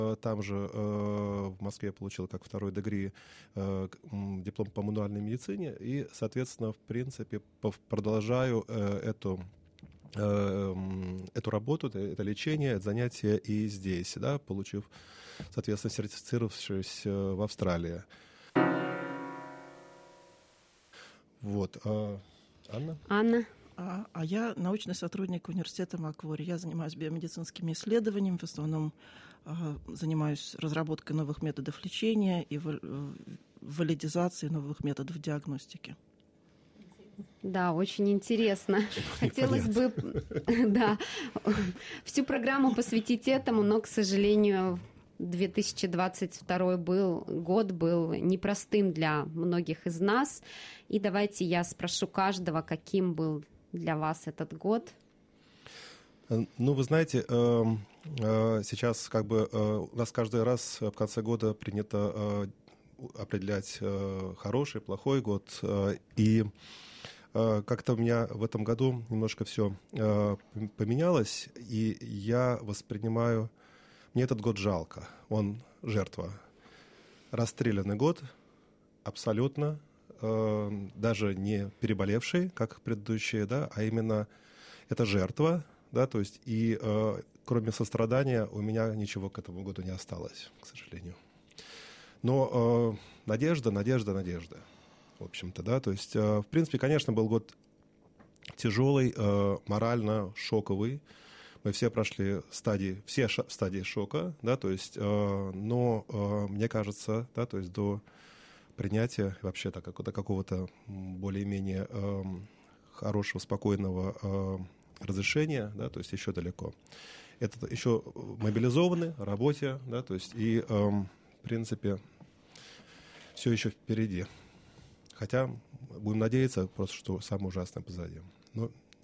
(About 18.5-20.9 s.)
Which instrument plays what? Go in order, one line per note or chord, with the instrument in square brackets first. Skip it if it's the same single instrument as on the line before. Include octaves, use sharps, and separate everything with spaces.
[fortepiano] C#3 E3 F3 D#4 F#4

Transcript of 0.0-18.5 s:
там же в Москве я получил как второй дегри диплом по мануальной медицине, и, соответственно, в принципе, продолжаю э, эту э, эту работу, это лечение, это занятие и здесь, да, получив, соответственно, сертифицировавшись э, в Австралии.